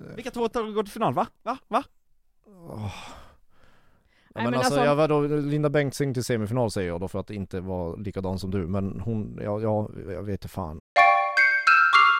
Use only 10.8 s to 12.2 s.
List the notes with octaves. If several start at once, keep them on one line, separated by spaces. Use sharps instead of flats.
D5 F5 G5 C#6 A6 D7
G6 C7 C#7
E6 F6 G6 D#7 E7
C#6 D6 E6 F6 C7 F7